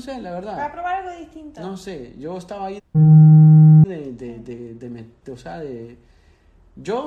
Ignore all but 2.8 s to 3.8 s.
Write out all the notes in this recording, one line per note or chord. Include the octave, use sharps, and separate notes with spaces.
D#3